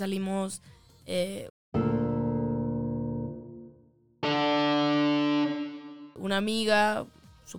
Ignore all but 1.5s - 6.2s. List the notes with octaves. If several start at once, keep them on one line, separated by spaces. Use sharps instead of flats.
D2 A#2 A4
D4 A4